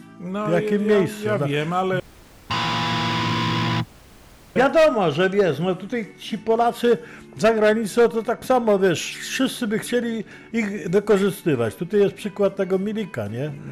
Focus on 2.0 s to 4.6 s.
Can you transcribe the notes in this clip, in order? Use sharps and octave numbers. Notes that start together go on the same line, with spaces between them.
A#2 E3